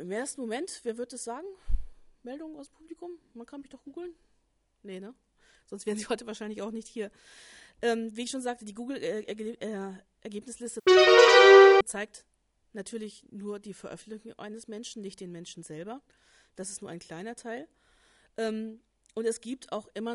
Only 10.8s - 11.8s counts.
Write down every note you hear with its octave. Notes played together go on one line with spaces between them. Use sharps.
F#4
D#5
A#4
B4
G4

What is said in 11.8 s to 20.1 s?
äh, zeigt natürlich nur die Veröffentlichung eines Menschen, nicht den Menschen selber. Das ist nur ein kleiner Teil. Ähm, und es gibt auch immer